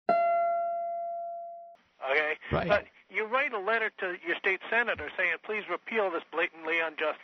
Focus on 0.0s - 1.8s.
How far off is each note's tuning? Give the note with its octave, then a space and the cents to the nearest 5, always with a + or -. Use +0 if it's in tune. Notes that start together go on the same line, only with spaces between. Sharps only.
F5 -35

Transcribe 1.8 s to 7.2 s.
Okay? Right. But you write a letter to your state senator saying, please repeal this blatantly unjust